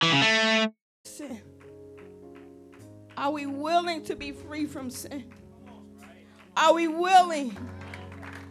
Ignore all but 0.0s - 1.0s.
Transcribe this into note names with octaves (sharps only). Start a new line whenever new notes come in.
E3
C#3
A3